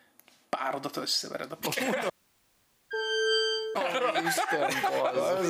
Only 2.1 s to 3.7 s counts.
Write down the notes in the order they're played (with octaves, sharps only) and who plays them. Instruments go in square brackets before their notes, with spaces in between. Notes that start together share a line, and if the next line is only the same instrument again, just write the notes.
[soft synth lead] A4 [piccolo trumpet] G6